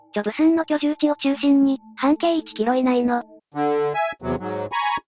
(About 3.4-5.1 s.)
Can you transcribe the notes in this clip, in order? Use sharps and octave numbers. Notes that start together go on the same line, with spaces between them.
D3
E5 G#5
E2 C3 F#3
G#2 F#3
G#5 A#5 B5 C#6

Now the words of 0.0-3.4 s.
ジョブスンの居住地を中心に、半径1キロ以内の、